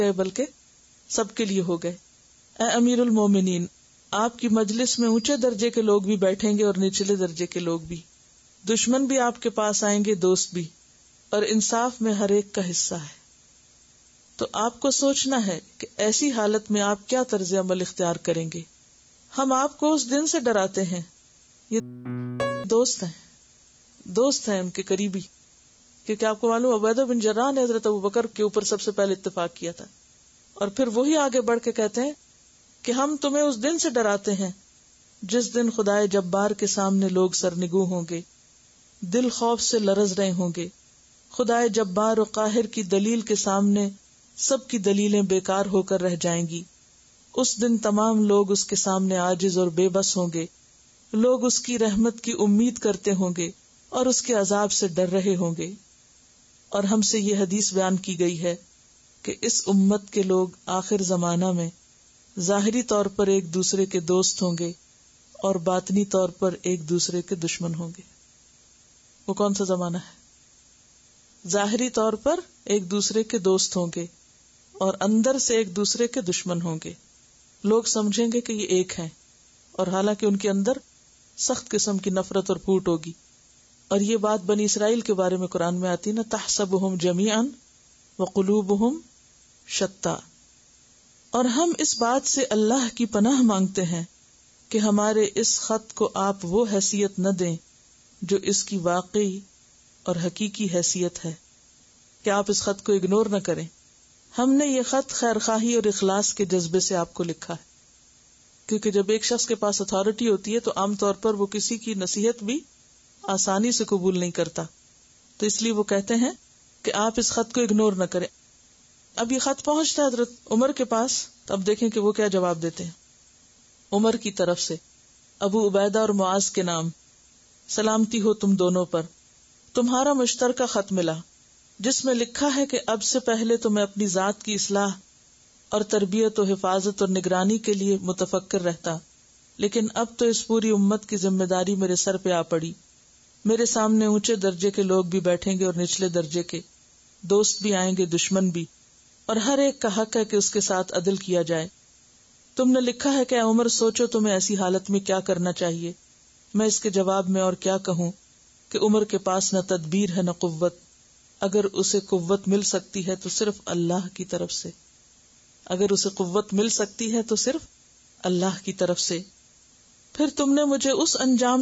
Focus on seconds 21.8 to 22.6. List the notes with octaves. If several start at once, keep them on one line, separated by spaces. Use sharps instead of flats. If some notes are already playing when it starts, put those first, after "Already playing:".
Already playing: B2
B2
C#5